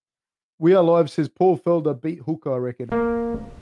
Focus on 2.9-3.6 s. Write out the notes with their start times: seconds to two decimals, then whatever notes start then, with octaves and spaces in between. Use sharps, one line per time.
2.92 A#3